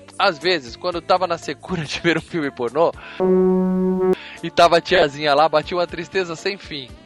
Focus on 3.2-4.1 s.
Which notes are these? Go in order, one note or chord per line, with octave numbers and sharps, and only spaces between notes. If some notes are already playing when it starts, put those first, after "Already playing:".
Already playing: F#3
F#3